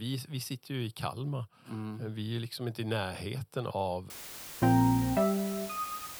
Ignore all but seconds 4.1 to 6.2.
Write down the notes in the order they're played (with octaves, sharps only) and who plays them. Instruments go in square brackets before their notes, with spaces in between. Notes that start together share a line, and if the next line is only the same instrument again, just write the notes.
[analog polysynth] A#1 A#2 C4 G5 A#5
G3 E5
D#6